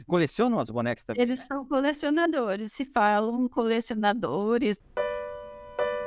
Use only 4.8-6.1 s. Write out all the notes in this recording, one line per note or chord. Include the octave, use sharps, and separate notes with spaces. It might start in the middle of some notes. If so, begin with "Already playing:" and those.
B4 D5
B4 D5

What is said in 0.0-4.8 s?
colecionam as bonecas também. Eles né? são colecionadores, se falam colecionadores,